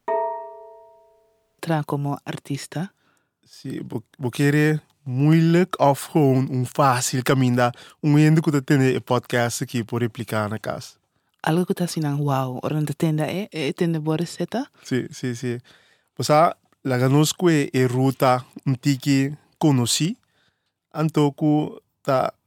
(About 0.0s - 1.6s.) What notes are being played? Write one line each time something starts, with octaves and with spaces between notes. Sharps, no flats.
G#4 A4 E5 A5 A#5